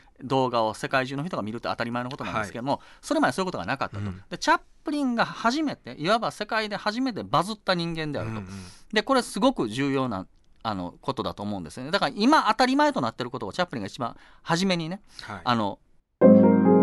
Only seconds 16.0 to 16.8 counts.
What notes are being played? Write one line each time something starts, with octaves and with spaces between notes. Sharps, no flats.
G#2 F#3 C4 C5
A#4
F#3 C4 G#4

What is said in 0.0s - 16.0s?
動画を世界中の人が見るって当たり前のことなんですけども、それまでそういうことがなかったと。うんで、チャップリンが初めて、いわば世界で初めてバズった人間であると。うんうんで、これすごく重要な、あの、ことだと思うんですよね。だから今当たり前となってることをチャップリンが一番初めにね、はいあの、